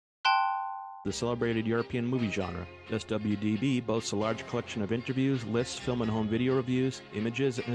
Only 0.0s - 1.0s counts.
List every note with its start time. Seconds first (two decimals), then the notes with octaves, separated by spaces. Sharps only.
0.25 G5 A5 C6 F#6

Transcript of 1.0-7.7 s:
the celebrated European movie genre. SWDB boasts a large collection of interviews, lists, film and home video reviews, images, and